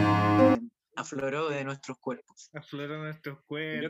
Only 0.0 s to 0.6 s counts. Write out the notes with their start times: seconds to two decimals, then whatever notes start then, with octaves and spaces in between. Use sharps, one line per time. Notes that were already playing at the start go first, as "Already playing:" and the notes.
Already playing: G#2 F3
0.38 C4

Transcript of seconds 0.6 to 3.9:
afloró de nuestros cuerpos. afloró nuestros Yo cuerpos.